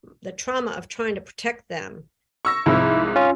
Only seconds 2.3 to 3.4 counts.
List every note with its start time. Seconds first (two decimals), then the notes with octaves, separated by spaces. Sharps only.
2.45 C#6 E6 A#6
2.66 C2 G#2 F3 E4
3.16 C#4 F4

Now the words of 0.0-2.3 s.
the trauma of trying to protect them